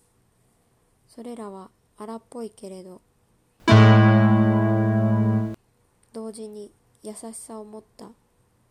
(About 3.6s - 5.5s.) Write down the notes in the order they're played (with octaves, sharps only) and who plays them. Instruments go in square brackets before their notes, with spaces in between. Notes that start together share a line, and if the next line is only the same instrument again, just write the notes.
[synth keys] A2 G#3 A3 E4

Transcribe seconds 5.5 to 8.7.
同時に優しさを持った